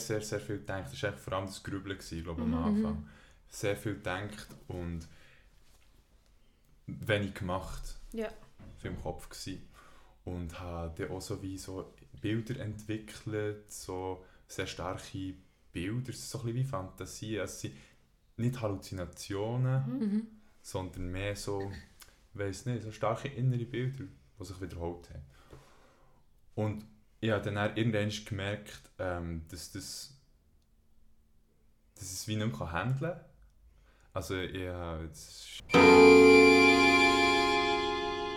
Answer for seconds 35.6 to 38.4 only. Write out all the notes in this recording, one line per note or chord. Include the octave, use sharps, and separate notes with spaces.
F#2 A3 B3 F4 G#4 A4 D7